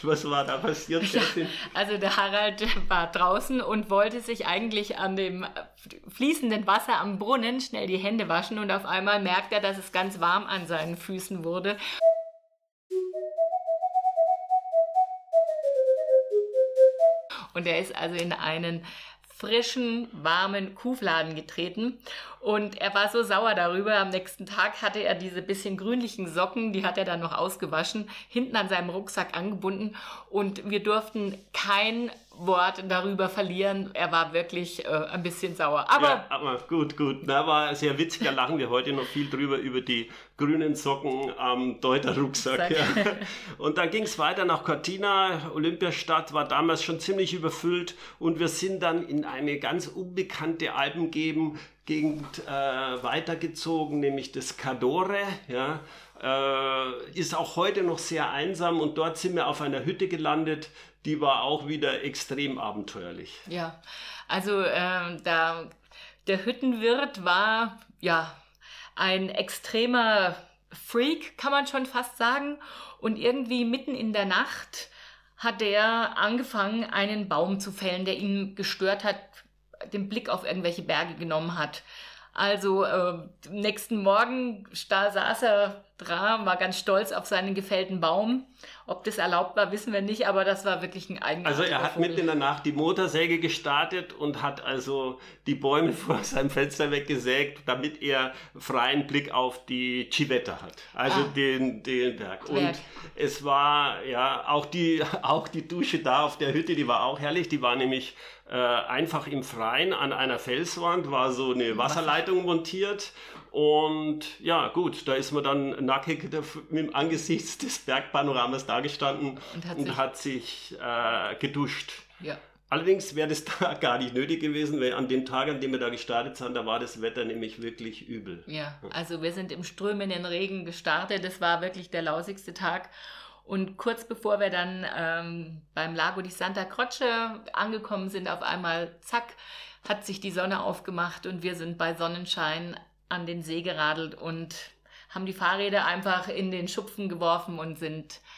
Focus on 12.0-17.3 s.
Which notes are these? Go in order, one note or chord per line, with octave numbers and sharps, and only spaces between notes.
E5
F#4
D#5
E5
F#5
E5
F#5
F#5
F#5
E5
F#5
F#5
E5
F#5
E5
D#5
C#5
C5
C5
D#5
C5
G#4
C5
C5
E5